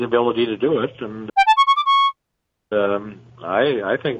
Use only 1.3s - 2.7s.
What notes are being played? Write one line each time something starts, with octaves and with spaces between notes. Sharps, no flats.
G5
A5
C#6
C#6
D6
C#6